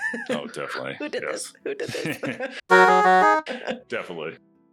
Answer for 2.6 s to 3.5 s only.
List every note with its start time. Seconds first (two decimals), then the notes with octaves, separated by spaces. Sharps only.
2.70 F#3 F#4 A#4
2.87 F#3 G#4
3.04 F#3 F#4
3.21 D#4 G#4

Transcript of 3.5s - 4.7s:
Definitely.